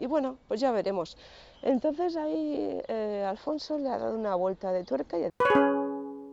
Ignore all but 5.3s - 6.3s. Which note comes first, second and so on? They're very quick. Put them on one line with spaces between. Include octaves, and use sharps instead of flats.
B4 C#5 G#4 C#4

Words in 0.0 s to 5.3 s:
bueno, pues ya veremos. Entonces ahí eh, Alfonso le ha dado una vuelta de tuerca y ha